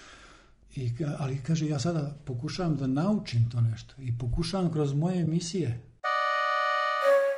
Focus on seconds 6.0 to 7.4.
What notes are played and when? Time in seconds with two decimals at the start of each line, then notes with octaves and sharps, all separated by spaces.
6.04 D5 D#5 F#5
7.02 C#5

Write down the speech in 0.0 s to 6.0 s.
I, ali kaže, ja sada pokušavam da naučim to nešto i pokušavam kroz moje emisije